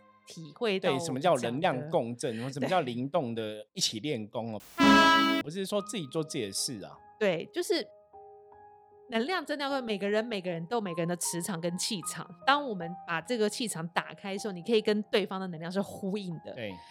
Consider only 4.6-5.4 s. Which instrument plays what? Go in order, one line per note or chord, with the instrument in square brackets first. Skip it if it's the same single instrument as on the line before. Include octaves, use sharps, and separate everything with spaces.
[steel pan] G#3 C#4 [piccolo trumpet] E4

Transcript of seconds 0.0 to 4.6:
体会到。对，什么叫能量共振？什么叫灵动的一起练功哦？